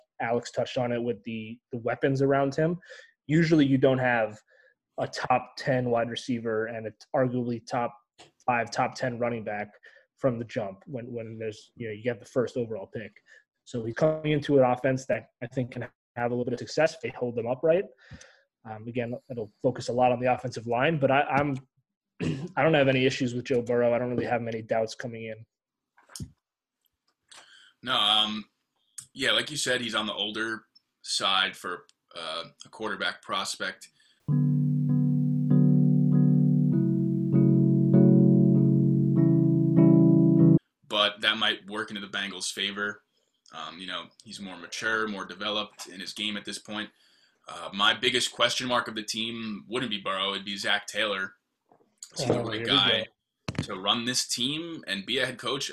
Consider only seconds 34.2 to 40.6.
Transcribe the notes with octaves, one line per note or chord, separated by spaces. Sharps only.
D3 F#3 B3
D3 F#3 B3
D3 F#3 B3
D3 F#3 B3
C#3 F#3 A3 E4
C#3 F#3 A3 E4
C#3 F#3 A3 E4
C#3 F#3 A3 E4
C#3 E3 G3 C#4 E4
C#3 E3 G3 C#4 E4
C#3 E3 G3 C#4 E4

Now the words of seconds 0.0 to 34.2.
Alex touched on it with the the weapons around him. Usually, you don't have a top ten wide receiver and arguably top five, top ten running back from the jump when when there's you know you get the first overall pick. So he's coming into an offense that I think can have a little bit of success if they hold them upright. Um, again, it'll focus a lot on the offensive line, but I, I'm I don't have any issues with Joe Burrow. I don't really have many doubts coming in. No, um, yeah, like you said, he's on the older side for uh, a quarterback prospect,